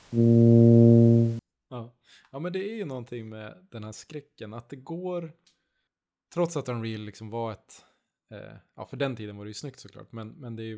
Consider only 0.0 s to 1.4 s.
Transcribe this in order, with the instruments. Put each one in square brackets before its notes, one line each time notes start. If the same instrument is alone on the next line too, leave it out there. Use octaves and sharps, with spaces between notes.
[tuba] A#2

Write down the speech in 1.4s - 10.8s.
Ja. ja, men det är ju någonting med den här skräcken, att det går, trots att Unreal liksom var ett, eh, ja för den tiden var det ju snyggt såklart, men, men det är ju